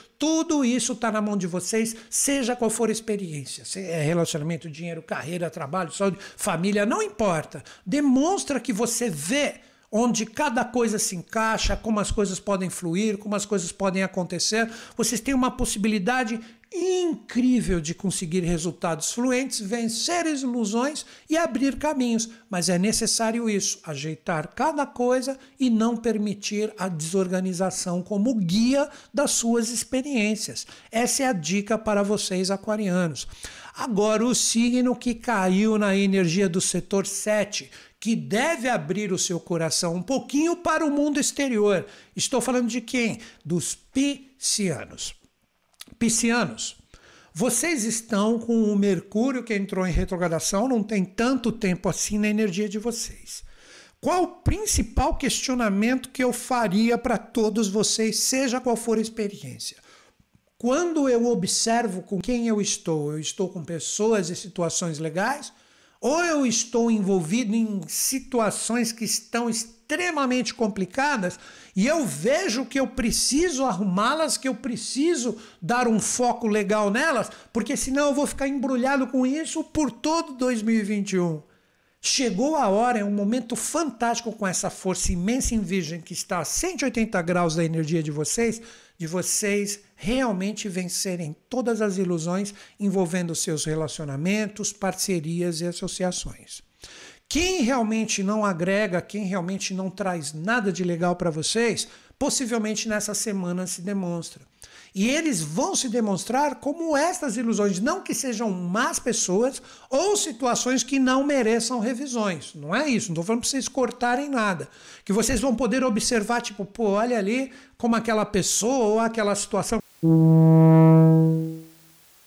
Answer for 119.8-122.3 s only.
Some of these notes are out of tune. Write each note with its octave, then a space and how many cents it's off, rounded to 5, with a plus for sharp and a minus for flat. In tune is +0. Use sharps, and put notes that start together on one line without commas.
E3 -40